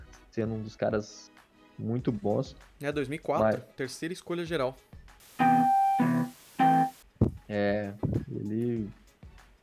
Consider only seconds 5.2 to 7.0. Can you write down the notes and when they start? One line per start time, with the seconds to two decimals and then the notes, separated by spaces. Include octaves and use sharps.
5.40 C3 E3 B3 G5
6.00 C3 E3 B3
6.60 E3 A3 C4 G5